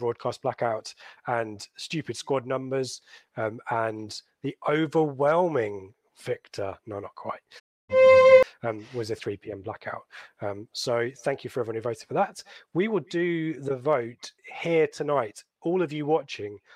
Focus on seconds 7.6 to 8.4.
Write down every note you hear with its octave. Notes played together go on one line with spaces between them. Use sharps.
C5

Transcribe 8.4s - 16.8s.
um, was a 3 p.m. blackout. Um, so thank you for everyone who voted for that. We will do the vote here tonight. All of you watching,